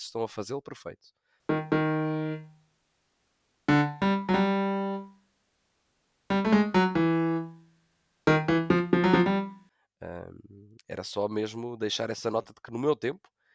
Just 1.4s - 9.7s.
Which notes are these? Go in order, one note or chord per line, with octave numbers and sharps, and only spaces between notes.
D#3
D#3
D3
G3
F#3
G3
G3
A3
G#3
F#3
E3
D#3
E3
F3
F3
F#3
F3
G3